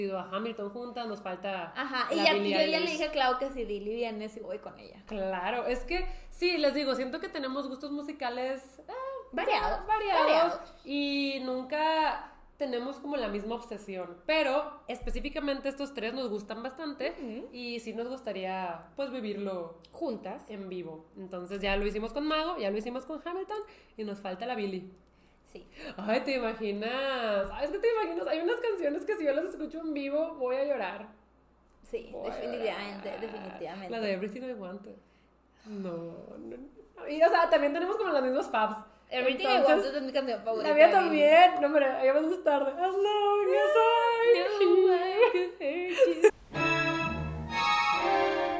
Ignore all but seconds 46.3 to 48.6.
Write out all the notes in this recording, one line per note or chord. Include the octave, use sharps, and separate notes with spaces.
D3 E4 E6 G#6
D#2
G#5 A#5 C#6 D#6 E6
D#4 F4 G4 C#5